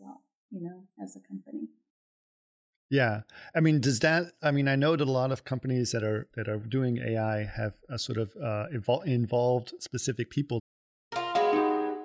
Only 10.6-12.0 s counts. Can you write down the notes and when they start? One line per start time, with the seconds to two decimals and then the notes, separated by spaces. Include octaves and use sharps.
11.12 F4 A#4
11.35 F#3 G#3 B3 F5
11.53 D#4 G4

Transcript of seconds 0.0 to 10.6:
well. You know, as a company. Yeah, I mean, does that? I mean, I know that a lot of companies that are that are doing AI have a sort of uh, evol- involved specific people